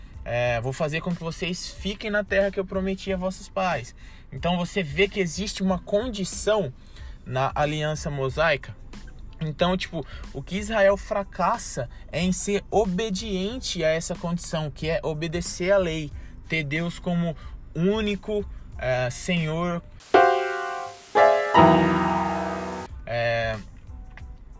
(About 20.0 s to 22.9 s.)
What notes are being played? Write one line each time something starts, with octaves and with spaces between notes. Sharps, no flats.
F#4 G4 C5 F5
G#4 C5 D5 E5 F5 G#5
B1 E2 D#3 E3 A#5 B5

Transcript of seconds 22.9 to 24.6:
é,